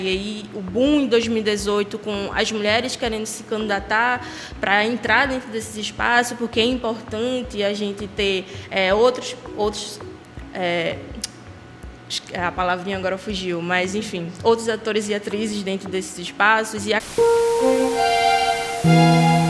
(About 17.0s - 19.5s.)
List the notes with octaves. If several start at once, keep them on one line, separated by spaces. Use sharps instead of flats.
A#4
C4
F5 G5
E3 B3 F5 G#5